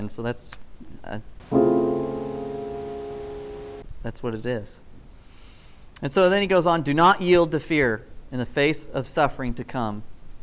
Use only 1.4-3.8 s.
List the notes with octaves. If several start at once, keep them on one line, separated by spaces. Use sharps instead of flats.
C#3 A3 C4 E4 F4 G#4